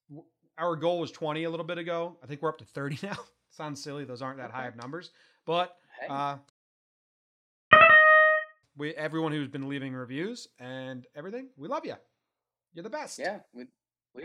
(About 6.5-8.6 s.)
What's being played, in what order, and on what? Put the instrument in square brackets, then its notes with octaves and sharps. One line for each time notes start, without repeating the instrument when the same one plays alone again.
[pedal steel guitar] D#5
E5
D#5